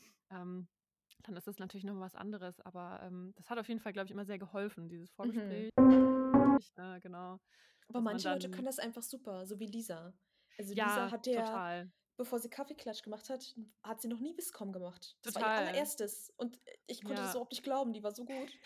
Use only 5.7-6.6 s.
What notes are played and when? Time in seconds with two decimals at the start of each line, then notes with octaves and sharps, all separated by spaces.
5.78 C4
6.34 C#4